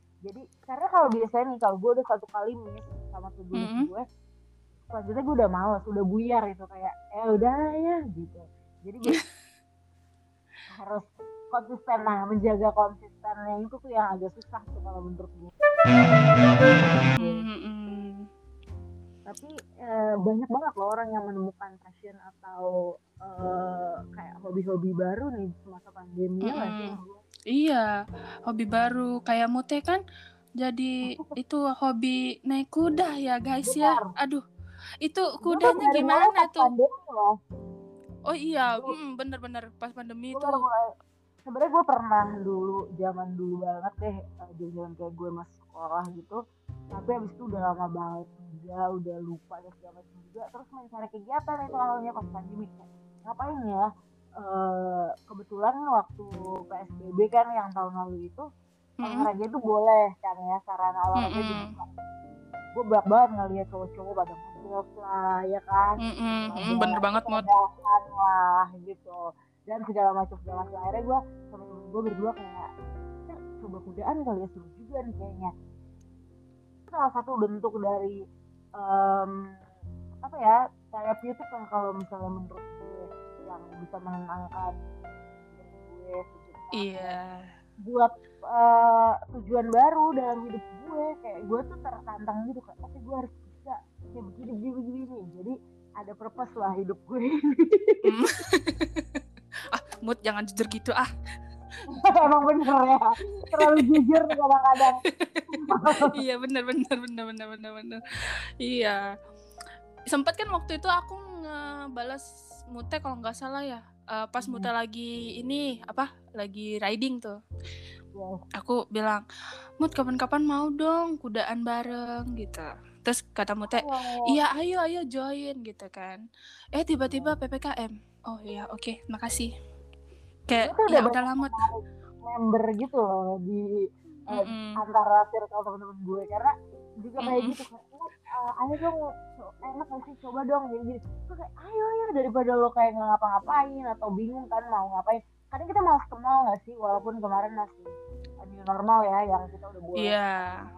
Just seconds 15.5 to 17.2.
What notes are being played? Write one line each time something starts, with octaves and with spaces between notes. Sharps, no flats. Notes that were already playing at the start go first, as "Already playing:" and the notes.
D5
E5
B2
F5
E3
D3 E5
E5
B2
D5
D3 C5
E3
E3
C3